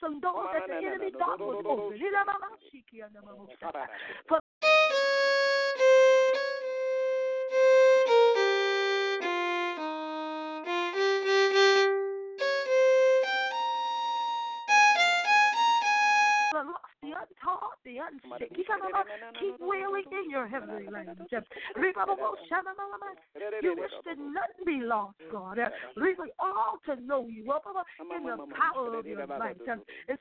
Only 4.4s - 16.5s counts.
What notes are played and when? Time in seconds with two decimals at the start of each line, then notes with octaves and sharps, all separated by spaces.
4.63 D#5
4.92 C#5
5.77 C5
6.35 C#5
6.64 C5
7.49 C5
8.07 A#4
8.36 G4
9.22 F4
9.79 D#4
10.66 F4
10.95 G4
11.24 G4
11.52 G4
12.39 C#5
12.67 C5
13.25 G5
13.53 A#5
14.69 G#5
14.97 F5
15.26 G#5
15.55 A#5
15.84 G#5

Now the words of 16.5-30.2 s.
the lost, the untaught, the unsick. Keep wailing in your heavenly language. You wish that none be lost, God. Really, all to know you in the power of your might. And